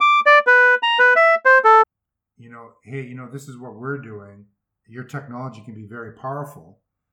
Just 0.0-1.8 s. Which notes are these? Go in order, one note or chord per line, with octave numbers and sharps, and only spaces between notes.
D6
D5
B4
A#5
B4
E5
C5
A4